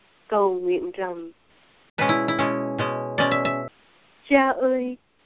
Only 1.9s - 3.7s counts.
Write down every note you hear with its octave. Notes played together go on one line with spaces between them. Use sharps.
B2 G#3 C#4 B4
E4
E4
B2 G#3 C#4
B2 G#3 C#4
B2 G#3 C#4 D5
E5
E5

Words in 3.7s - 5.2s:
Cha ơi,